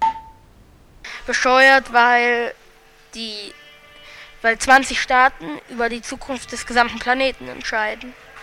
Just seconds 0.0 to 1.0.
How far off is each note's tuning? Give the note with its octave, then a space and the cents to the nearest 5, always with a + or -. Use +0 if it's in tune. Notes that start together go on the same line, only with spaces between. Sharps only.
A5 +20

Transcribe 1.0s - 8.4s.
bescheuert, weil die, weil 20 Staaten über die Zukunft des gesamten Planeten entscheiden.